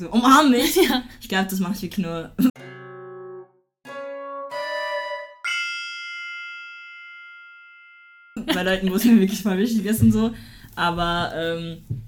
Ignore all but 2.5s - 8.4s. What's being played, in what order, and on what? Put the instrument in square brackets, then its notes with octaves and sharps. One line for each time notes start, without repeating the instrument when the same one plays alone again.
[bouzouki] C3 F#3
C#4 B4 C#5
[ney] D5 [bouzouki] D#5 [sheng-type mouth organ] B5
[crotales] F6 C7 C#7 E7 F#7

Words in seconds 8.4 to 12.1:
bei Leuten, wo es mir wirklich voll wichtig ist und so. Aber, ähm,